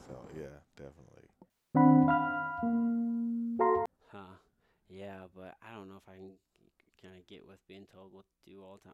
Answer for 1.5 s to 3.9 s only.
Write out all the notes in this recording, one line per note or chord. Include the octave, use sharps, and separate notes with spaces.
D#3 C4 D4 F#5 B5
F5 B5 F6
A#3
F#4 A4 F5 A#5 C6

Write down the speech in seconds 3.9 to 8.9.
Huh. Yeah, but I don't know if I can kind of get with being told what to do all the time.